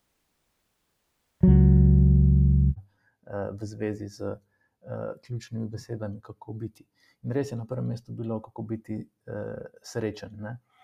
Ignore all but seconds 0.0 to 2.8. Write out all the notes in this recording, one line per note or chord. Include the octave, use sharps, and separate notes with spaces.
C#2 F#3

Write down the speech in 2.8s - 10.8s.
uh, v zvezi z uh, ključnimi besedami, kako biti. In res je na prvem mestu bilo, kako biti uh, srečen.